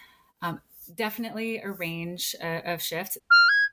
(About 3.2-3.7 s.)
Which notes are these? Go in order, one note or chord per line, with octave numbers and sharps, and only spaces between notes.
F6
G#6